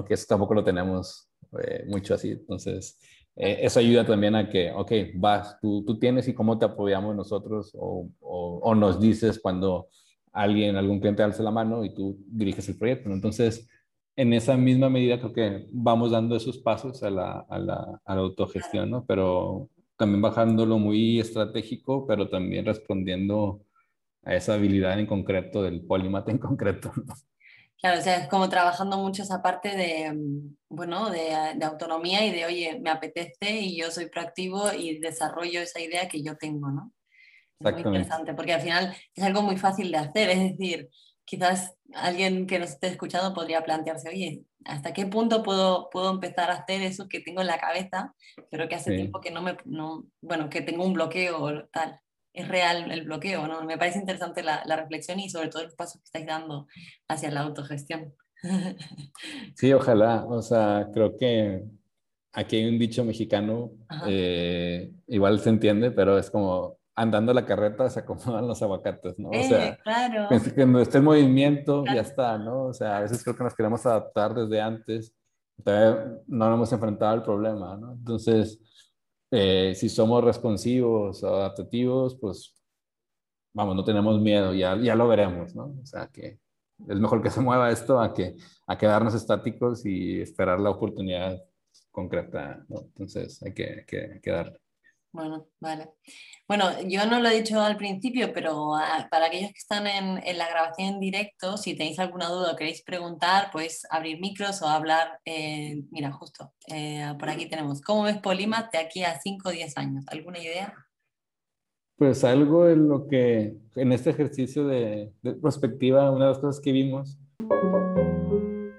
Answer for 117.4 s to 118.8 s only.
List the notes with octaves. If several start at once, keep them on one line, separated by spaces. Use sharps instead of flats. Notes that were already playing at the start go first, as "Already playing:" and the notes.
Already playing: A3
C#5
F#3
C#5
E2 C5
G#3